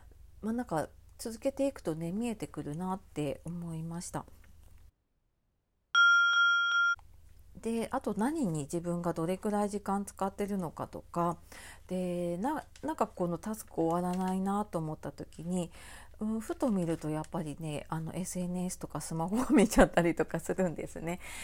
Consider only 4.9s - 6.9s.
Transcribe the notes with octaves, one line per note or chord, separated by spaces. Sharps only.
F6
F6
F6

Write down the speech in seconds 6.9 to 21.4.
であと何に自分がどれくらい時間使ってるのかとか。でななんかこのタスク終わらないなと思った時に、うん、ふと見るとやっぱりねあの SNS とかスマホを見ちゃったりとかするんですね。